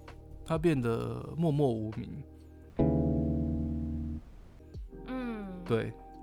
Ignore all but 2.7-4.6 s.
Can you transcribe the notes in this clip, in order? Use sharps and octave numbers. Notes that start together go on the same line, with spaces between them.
D#2 C#3 E3